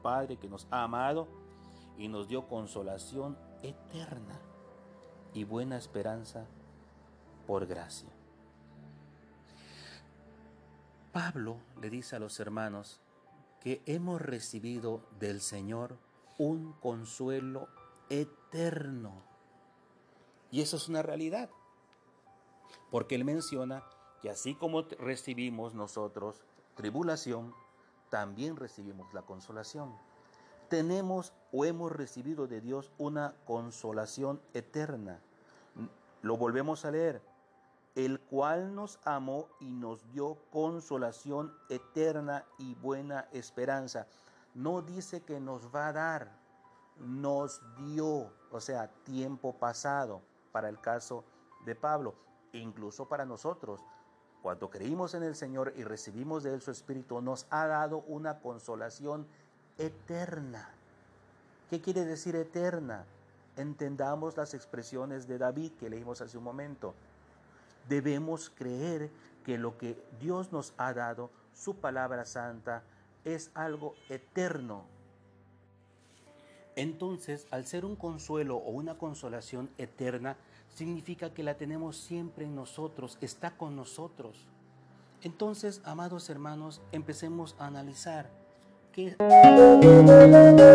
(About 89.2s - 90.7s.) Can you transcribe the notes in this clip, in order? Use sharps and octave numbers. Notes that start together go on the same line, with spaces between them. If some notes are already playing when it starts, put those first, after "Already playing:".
Already playing: G#3
F#5
C#4
B4
D#3 B4
C#5
D#4
D#5
G#4 C#5